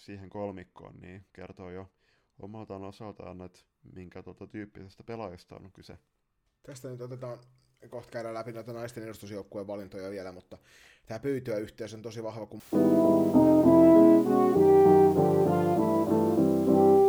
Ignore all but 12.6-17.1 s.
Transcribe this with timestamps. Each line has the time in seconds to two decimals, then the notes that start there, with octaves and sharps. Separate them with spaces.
12.73 G#2 D#3 G3 B3 E4
13.03 G#2 D#3 G3 B3
13.33 F2 C3 F3 D#4
13.63 F2 C3 F3 E4
13.94 B2 G#3 C#4
14.25 B2 G#3 C#4 F#4
14.54 F#2 D#3 F#3 G4
14.85 F#2 D#3 F#3
15.15 G2 D3 F3 G4
15.45 G2 D3 F3 F4
15.76 G2 E3 A3 E4
16.06 G2 E3 A3 F4
16.37 G2 E3 G3 C4
16.66 G2 E3 G3 C4 G4